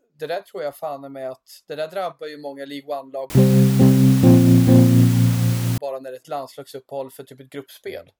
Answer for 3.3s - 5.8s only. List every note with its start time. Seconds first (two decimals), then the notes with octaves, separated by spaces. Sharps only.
3.35 C3 G3 C4
3.79 C3 G3 C4
4.23 A#2 F3 C4
4.67 A#2 F3 C4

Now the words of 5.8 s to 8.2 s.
bara när det är ett landslagsuppehåll för typ ett gruppspel.